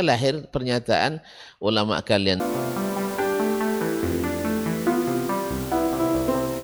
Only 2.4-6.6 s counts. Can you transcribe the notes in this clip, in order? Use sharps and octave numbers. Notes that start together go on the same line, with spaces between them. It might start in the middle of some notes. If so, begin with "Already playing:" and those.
Already playing: A3 B3 D4 F4
C3
G3
G3
D4 G4
A3
A3
E3
F2
D4
A3
E3
B3 F4
C3
G3
C2
B3 E4
C3
E4
C2
C4
C3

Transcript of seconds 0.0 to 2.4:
lahir pernyataan ulama kalian